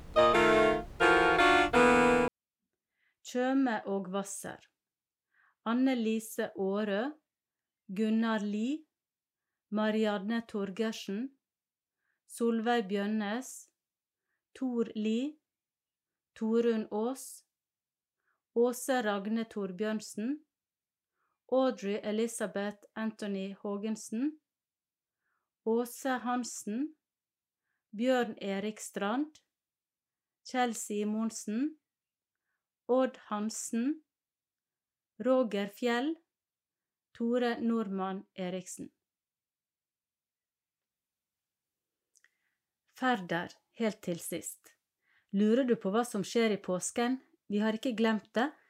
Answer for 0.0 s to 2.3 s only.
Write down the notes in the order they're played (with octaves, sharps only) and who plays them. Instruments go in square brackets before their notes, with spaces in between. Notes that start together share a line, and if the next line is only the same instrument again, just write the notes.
[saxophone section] A#2 D#5
D#3 A3 F4
E3 F3 F4 F#4 A4 A#4
D4 D#4 F4 F#4
D3 E3 A#3 B3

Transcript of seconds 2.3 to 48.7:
Tjøme og Hvasser. Anne Lise Aarø. Gunnar Lie. Marianne Torgersen. Solveig Bjønnes. Tor Li, Torunn Aas. Åse Ragne Torbjørnsen. Audrey Elisabeth Anthony Haagensen. Åse Hansen. Bjørn Erik Strand. Kjell Simonsen. Odd Hansen. Roger Fjell. Tore Nordmann Eriksen. Færder, helt til sist. Lurer du på hva som skjer i påsken? Vi har ikke glemt det,